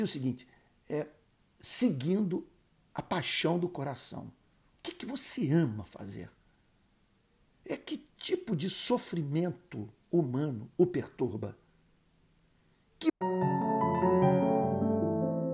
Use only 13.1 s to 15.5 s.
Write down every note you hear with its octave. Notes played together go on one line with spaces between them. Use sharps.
F#3 A#5
C#3 A5
A3 A5
F2 B5
A5
F#3 A#5
C#3 G5
A3
G2
A3
E3
C4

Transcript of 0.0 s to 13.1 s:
o seguinte: é, seguindo a paixão do coração. O que, que você ama fazer? É que tipo de sofrimento humano o perturba? Que